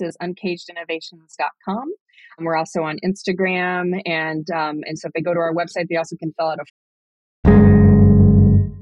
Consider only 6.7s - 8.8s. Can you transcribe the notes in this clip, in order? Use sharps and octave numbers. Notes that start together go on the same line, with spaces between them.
G1 F#2 G#3